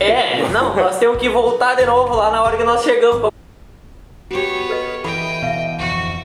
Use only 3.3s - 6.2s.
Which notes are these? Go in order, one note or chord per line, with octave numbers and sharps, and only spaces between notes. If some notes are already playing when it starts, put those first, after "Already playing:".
B3 F#4 G4 C#5
A4 B4 D#5
E3 A4 D#5 F#5 G5 B5
B2 E5 F5
D1 F2 F#4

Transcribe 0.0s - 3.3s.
É, não, nós temos que voltar de novo lá na hora que nós chegamos pra